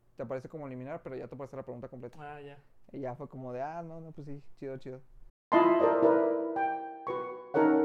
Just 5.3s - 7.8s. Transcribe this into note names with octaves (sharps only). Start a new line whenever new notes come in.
E4 F4 D#5 A5 B5 C6
A4 A#4 C5 D5 D#5
E4 A#4 B4 D5
G5
F#4 B4 C#6
C#4 D#4 A4 A#4 C#5 F#5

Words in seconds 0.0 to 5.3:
te aparece como eliminar, pero ya te aparece la pregunta completa. Ah, ya. Y ya fue como de, ah, no, no, pues sí, chido, chido.